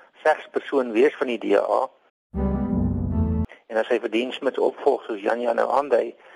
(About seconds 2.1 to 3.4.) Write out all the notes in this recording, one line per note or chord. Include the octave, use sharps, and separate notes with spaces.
C#2 G3 G#3 B3
F#1 B1
E2 A3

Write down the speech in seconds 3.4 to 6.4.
en as sy verdiens met opvolg soos Jan Jan nou aandui,